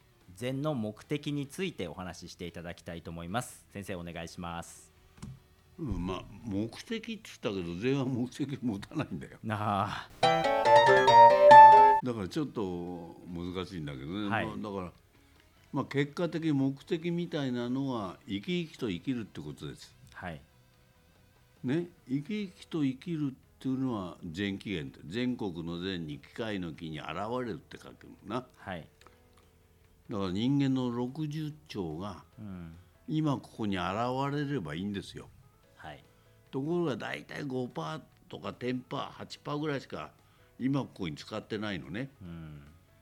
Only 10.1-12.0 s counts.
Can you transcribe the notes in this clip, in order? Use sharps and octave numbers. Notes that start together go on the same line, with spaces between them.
E3 G5
A3 C#4
A#2 A5
A#5
G3 C4 A5
G#5
A#2 A#5
G3 C4
B2 A5
G#3 C4